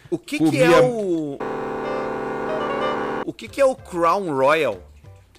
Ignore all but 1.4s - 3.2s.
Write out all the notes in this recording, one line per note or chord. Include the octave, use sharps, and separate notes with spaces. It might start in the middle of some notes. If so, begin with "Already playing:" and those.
Already playing: D2 C3 E3
C5 D5
D#5
D5
C#5
C5 D5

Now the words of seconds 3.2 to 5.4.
O que, que é o Crown Royal?